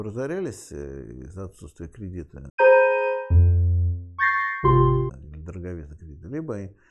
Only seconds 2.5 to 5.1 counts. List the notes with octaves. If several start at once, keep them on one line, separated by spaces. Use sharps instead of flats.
G#4 C5 A#5 B5 G6 D#7
F2
C#6 G6 A6 A#6 C7
G#1 C3 F4 G4 C6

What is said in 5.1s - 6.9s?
или дороговизны кредита, либо,